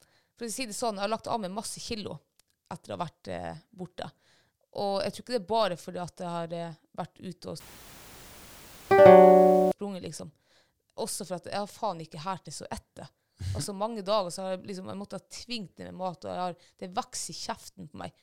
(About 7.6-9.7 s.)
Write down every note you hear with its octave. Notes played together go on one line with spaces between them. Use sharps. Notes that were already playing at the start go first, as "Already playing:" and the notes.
G4
D4
F#3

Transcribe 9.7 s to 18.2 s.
sprunget, liksom. Også for at jeg har faen ikke her til så etter. Altså mange dager så har jeg liksom, jeg måtte ha tvingt ned med mat, og har, det vokser i kjeften på meg.